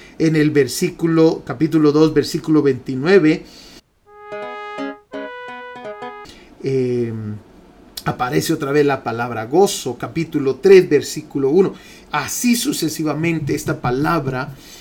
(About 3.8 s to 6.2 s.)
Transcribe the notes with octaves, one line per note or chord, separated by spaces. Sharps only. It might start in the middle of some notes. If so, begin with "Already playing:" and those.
G#4
G#3
B3
G#3 C#4
G#3 C#4 B4
B3
B3
G#3 G#4
B3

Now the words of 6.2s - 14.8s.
eh, aparece otra vez la palabra gozo, capítulo 3, versículo 1. Así sucesivamente esta palabra,